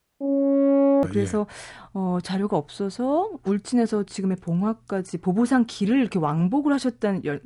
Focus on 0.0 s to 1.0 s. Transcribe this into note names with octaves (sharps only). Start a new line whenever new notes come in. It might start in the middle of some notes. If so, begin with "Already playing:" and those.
C#4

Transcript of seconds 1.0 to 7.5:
맞습니다. 그래서 예. 어, 자료가 없어서 울진에서 지금의 봉화까지 보보상 길을 이렇게 왕복을 하셨다는